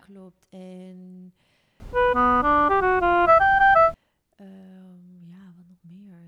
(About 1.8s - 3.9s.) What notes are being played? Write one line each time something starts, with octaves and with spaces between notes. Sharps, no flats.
B4
B3
D4
G4
F#4
F4
E5
G5
G5
E5